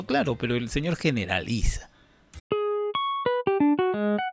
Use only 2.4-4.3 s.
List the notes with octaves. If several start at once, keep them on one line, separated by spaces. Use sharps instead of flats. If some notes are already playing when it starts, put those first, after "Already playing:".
G#4
C#6
B4
G4
D4
F#4
G#3
F#5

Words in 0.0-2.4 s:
claro, pero el señor generaliza.